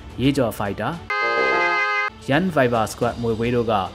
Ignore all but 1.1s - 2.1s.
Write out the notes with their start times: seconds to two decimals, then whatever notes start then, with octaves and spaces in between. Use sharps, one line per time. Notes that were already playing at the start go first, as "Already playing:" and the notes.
Already playing: G#4 C5
1.19 A#2
1.36 C2
1.52 F3